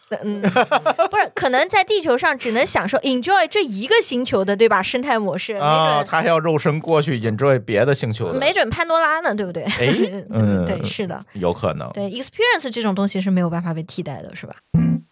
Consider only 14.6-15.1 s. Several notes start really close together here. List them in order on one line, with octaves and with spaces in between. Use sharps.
E3 A#3 C4